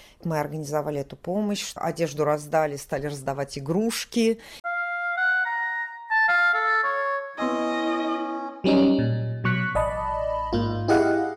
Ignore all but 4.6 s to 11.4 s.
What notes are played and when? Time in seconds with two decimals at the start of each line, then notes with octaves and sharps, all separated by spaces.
4.65 F5
5.17 F#5
5.45 A#5
6.11 A5
6.28 F5
6.54 A4
6.84 C#5
7.38 B3 C#4 E4 D#5 C6 E6
8.64 F#3 G3 C#4 D#4
8.99 A#2
9.44 B2 F#3 C#6 F#6 B6
9.75 A1 D5 D#5 A5 B5
10.53 G#2 A#3 F4
10.88 E4 G4 G#4 D#5 F5 F#5